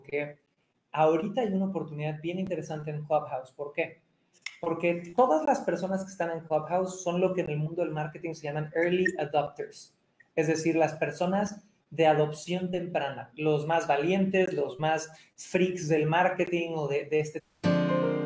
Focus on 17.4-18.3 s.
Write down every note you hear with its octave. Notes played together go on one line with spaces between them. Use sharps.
D3 F3 G#3 C4 D5
C5
A#4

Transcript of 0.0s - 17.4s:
que ahorita hay una oportunidad bien interesante en Clubhouse. ¿Por qué? Porque todas las personas que están en Clubhouse son lo que en el mundo del marketing se llaman early adopters es decir, las personas de adopción temprana, los más valientes, los más freaks del marketing o de, este